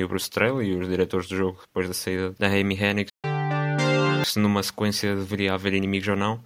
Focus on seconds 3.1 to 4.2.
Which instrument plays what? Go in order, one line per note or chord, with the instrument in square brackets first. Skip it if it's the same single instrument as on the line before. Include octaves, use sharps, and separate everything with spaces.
[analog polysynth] D3 G4
D4
A#3 C5 F5
F3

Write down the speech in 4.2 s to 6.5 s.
se numa sequência deveria haver inimigos ou não.